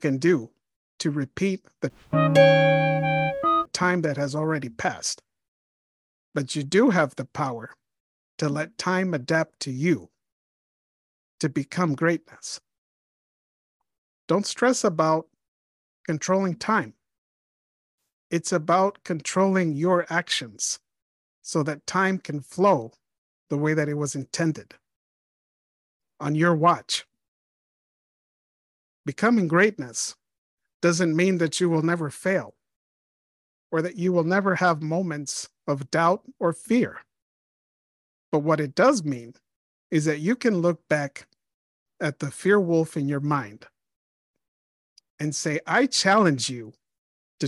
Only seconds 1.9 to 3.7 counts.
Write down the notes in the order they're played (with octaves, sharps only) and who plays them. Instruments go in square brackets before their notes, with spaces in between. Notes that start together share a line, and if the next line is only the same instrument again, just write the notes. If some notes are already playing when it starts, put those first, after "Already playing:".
[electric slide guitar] D#3 C#4 [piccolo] D#5
[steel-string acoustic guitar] C#5 [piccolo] G5
[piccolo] G5
[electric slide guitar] E4 [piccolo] D#6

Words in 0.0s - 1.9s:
can do to repeat the